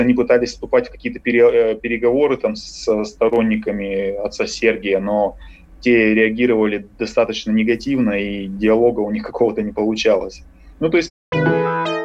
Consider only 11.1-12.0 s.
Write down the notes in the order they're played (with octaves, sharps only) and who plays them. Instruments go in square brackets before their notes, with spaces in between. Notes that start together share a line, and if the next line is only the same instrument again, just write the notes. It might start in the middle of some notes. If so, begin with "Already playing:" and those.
[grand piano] G#1 C3 D#3 [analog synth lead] B4
[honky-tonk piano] E3 [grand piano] G#4 A4
[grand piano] D#6 E6 G6
[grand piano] E4 A4 [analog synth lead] D#5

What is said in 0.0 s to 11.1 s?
они пытались вступать в какие-то э, переговоры там с сторонниками отца Сергия, но те реагировали достаточно негативно, и диалога у них какого-то не получалось. Ну, то есть,